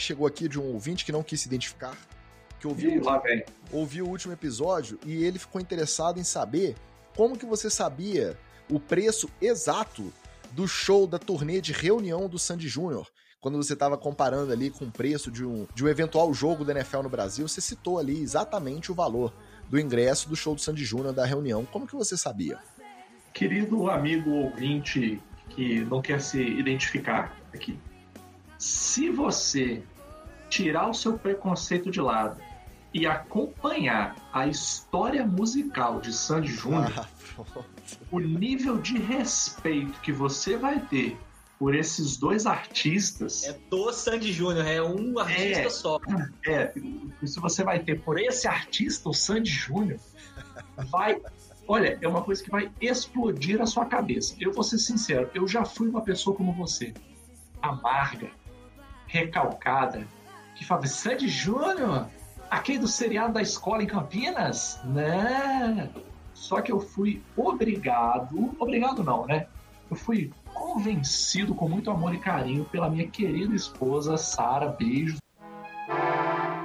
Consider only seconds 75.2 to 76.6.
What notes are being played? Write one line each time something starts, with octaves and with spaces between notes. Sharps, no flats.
E3 G#3
G#5
D3 E3 E4 F4 G4 A4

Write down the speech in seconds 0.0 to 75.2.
chegou aqui de um ouvinte que não quis se identificar que ouviu, Ih, lá vem. ouviu o último episódio e ele ficou interessado em saber como que você sabia o preço exato do show da turnê de reunião do Sandy Júnior. Quando você estava comparando ali com o preço de um, de um eventual jogo da NFL no Brasil, você citou ali exatamente o valor do ingresso do show do Sandy Júnior da reunião. Como que você sabia? Querido amigo ouvinte que não quer se identificar aqui, se você tirar o seu preconceito de lado e acompanhar a história musical de Sandy Júnior, ah, o nível de respeito que você vai ter por esses dois artistas. É do Sandy Júnior, é um artista é, só. É, se você vai ter por esse artista, o Sandy Júnior, vai. Olha, é uma coisa que vai explodir a sua cabeça. Eu vou ser sincero, eu já fui uma pessoa como você, amarga, recalcada, que fala, Sandy Júnior, aquele do seriado da escola em Campinas? Né? Só que eu fui obrigado, obrigado não, né? Eu fui convencido com muito amor e carinho pela minha querida esposa Sara, beijos,